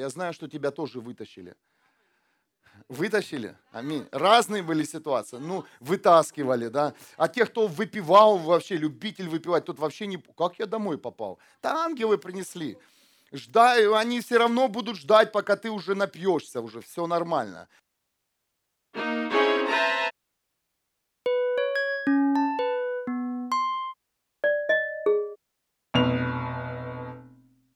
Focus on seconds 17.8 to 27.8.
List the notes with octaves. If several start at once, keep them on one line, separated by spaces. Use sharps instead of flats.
A#3 D#4
C4 C#4 D#4 E4 G#4 C#5
B4 C5 E5 A5 A#5
B4
C#5
G#6
C#4
A5
B4
B3
C6
D5
D#5
G#4
F1 B2 F7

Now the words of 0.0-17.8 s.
Я знаю, что тебя тоже вытащили. Вытащили? Аминь. Разные были ситуации. Ну, вытаскивали, да. А тех, кто выпивал вообще, любитель выпивать, тот вообще не... Как я домой попал? Там ангелы принесли. Ждай, они все равно будут ждать, пока ты уже напьешься, уже все нормально.